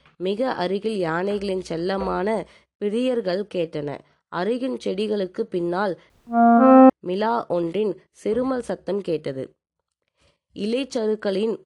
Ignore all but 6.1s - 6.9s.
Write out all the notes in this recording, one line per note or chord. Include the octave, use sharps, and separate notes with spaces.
A#3
C4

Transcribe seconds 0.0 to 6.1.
மிக அருகில் யானைகளின் செல்லமான பிரியர்கள் கேட்டன. அருகின் செடிகளுக்கு பின்னால்